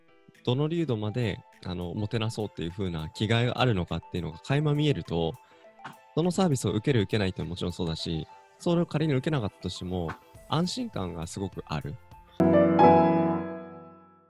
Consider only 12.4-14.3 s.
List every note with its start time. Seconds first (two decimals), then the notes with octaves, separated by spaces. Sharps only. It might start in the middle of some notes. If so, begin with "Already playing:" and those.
Already playing: F#2 E3 B3 E4
12.53 D5
12.79 F#2 E3 B3 E4 G#5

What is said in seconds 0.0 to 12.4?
どの流度まで、あの、もてなそうっていう風な気概があるのかっていうのが垣間見えると、そのサービスを受ける受けないってもちろんそうだし、それを仮に受けなかったとしても、安心感がすごくある。